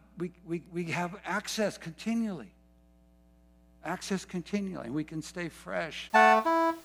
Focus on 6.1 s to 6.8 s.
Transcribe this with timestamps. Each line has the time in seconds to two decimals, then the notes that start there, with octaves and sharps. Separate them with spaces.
6.14 A3 F#5 A5
6.45 E4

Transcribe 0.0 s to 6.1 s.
We, we, we have access continually. Access continually. And we can stay fresh.